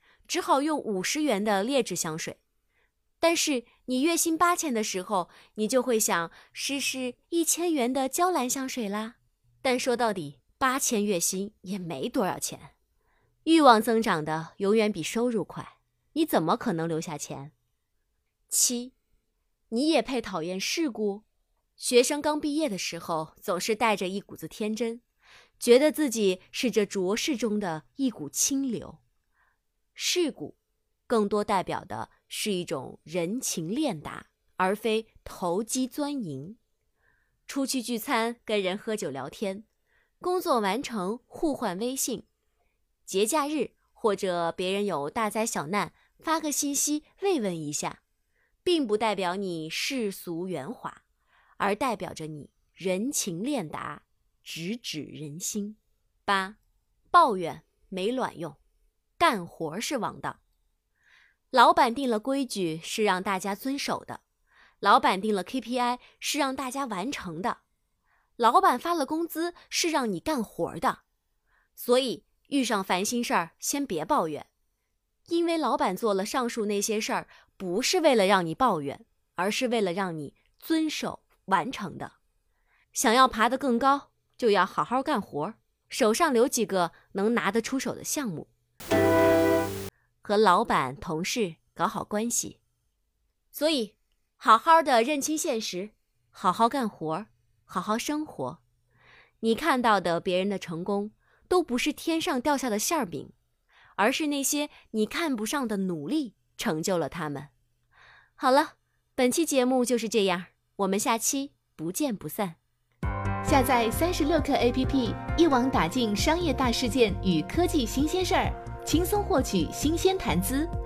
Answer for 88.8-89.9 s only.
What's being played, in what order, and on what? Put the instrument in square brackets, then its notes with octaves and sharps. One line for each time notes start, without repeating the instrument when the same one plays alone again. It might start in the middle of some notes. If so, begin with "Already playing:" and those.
[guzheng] G2 A3 A4 [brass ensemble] E4 G4 B4 [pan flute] E5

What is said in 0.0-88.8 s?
只好用五十元的劣质香水；但是你月薪八千的时候，你就会想试试一千元的娇兰香水啦。但说到底，八千月薪也没多少钱。欲望增长的永远比收入快。你怎么可能留下钱？七，你也配讨厌世故？学生刚毕业的时候，总是带着一股子天真，觉得自己是这浊世中的一股清流。世故，更多代表的是一种人情练达，而非投机钻营。出去聚餐，跟人喝酒聊天，工作完成互换微信，节假日或者别人有大灾小难。发个信息慰问一下，并不代表你世俗圆滑，而代表着你人情练达，直指人心。八，抱怨没卵用，干活是王道。老板定了规矩是让大家遵守的，老板定了 KPI 是让大家完成的，老板发了工资是让你干活的。所以遇上烦心事儿，先别抱怨，因为老板做了上述那些事儿，不是为了让你抱怨，而是为了让你遵守完成的。想要爬得更高，就要好好干活，手上留几个能拿得出手的项目，